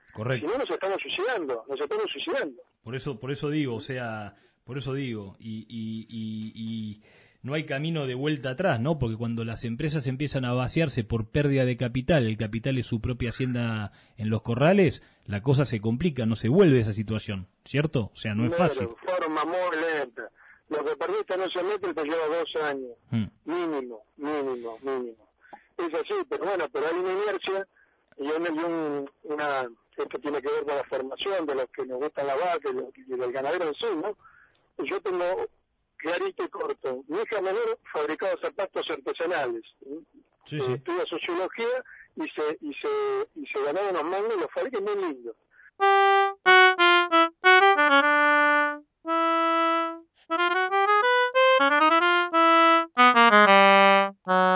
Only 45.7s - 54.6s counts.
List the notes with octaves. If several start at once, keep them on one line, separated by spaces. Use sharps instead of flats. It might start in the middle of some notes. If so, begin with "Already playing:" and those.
G4
F#4
F4
E4
F#4
G4
D4
C#4
D4
E4
E4
F4
F4
F#4
G4
G#4
B4
C5
C#4
D4
D#4
E4
F4
E4
B3
A#3
G#3
G3
F#3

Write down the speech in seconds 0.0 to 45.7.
Correcto. Si no, nos estamos suicidando, nos estamos suicidando. Por eso, por eso digo, o sea, por eso digo, y, y, y, no hay camino de vuelta atrás, ¿no? Porque cuando las empresas empiezan a vaciarse por pérdida de capital, el capital es su propia hacienda en los corrales, la cosa se complica, no se vuelve esa situación, ¿cierto? O sea, no es fácil. forma muy lenta. Lo que perdiste no se mete te lleva dos años. Mm. Mínimo, mínimo, mínimo. es así, pero bueno, pero hay una inercia y, un, una, esto tiene que ver con la formación de los que nos gusta la vaca y, del ganadero en sí, ¿no? Yo tengo clarito y corto, mi hija menor fabricaba zapatos artesanales, sí, sí. estudia sociología y se, y se, y se ganaba unos mangos y los fabrica muy lindos.